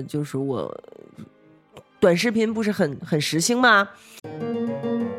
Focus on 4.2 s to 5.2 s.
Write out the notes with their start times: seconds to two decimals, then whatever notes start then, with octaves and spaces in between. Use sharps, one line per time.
4.24 D#3
4.40 A#3
4.54 A#3
4.67 C#3
4.83 A#3
5.00 G2